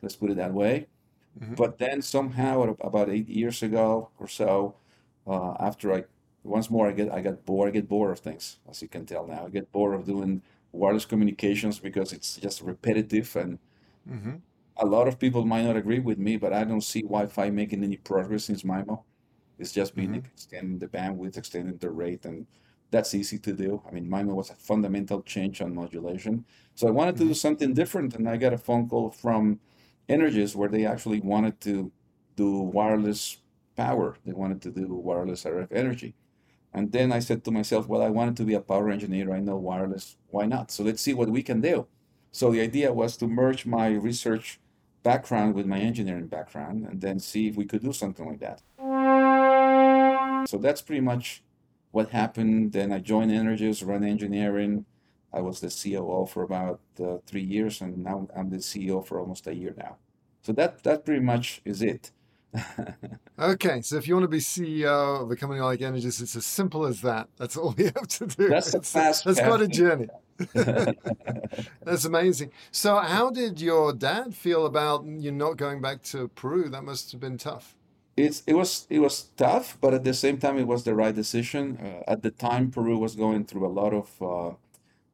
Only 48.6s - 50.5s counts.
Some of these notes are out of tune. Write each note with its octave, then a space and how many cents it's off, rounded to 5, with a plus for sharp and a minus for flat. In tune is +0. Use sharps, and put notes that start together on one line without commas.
C4 +25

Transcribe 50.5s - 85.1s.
So that's pretty much what happened. Then I joined Energous, run engineering. I was the COO for about uh, three years, and now I'm the CEO for almost a year now. So that that pretty much is it. okay, so if you want to be CEO of a company like Energous, it's as simple as that. That's all you have to do. That's a fast. That's quite a journey. That's amazing. So, how did your dad feel about you not going back to Peru? That must have been tough. It's it was it was tough, but at the same time, it was the right decision. Uh, at the time, Peru was going through a lot of, uh,